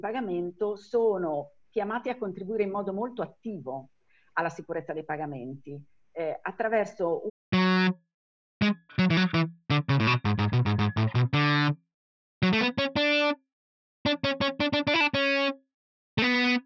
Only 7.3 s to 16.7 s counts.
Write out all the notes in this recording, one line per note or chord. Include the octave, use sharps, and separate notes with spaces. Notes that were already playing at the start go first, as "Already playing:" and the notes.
F#3
G#3
F#3
E3
F#3
E3
D3
C#3
A2
B2
G#2
G#2
B2
G#2
G#2
A2
B2
D3
F#3
A3
B3
C#4
D4
D4
C#4
C#4
D4
D4
D4
E4
D4
C#4
A3
B3